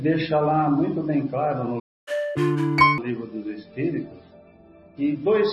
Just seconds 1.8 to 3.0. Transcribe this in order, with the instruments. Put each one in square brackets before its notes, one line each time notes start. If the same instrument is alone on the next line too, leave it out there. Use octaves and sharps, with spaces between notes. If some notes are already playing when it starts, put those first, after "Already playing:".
[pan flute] D5
[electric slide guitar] D3 [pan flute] F4
[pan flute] E4
[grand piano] C6 C#7